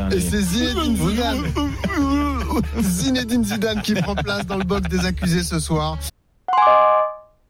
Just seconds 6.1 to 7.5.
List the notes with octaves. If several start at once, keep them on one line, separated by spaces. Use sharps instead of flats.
D#5 F#5 G#5 C6 D6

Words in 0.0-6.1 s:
hein, Et c'est Zinedine Zidane. Zinedine Zidane qui prend place dans le box des accusés ce soir.